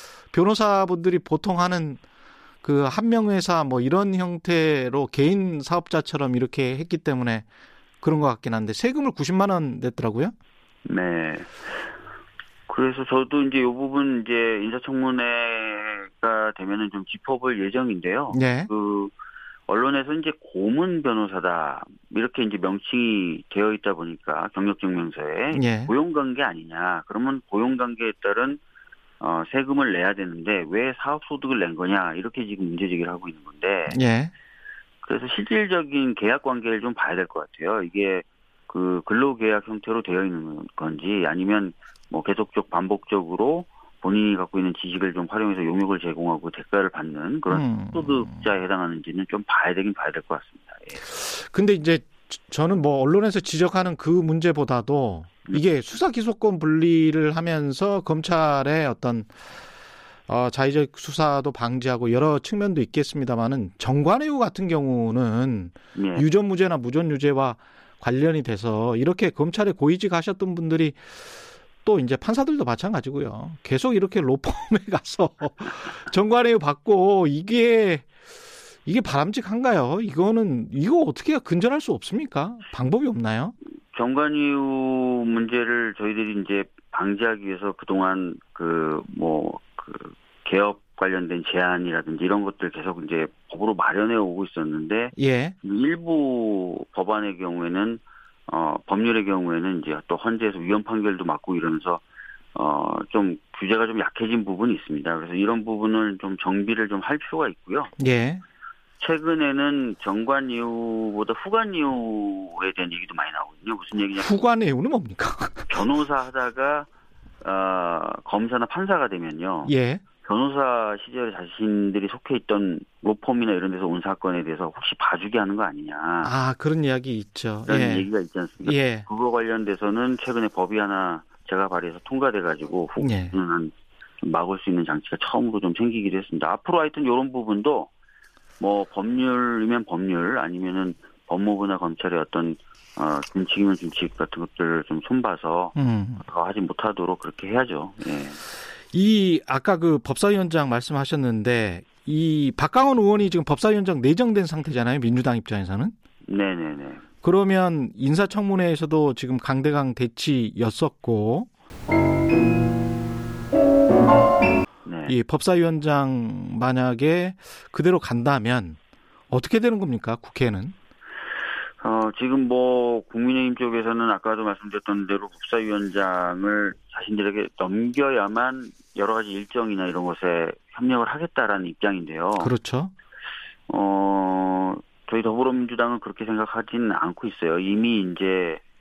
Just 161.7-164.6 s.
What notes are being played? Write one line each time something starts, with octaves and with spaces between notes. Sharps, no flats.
F#1 E4 C7
A#2 E3 D#7
C#4 D#4 G4 E5
A#2 A3 B3 C#4 D4 F#4
C#5 D5 E5 F5 A5 C6
F#2 A3 D7 E7